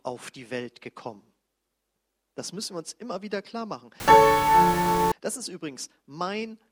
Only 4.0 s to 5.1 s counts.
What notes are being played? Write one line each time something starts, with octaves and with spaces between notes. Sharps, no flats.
D3 A4 C#5
F3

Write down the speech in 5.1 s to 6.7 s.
Das ist übrigens mein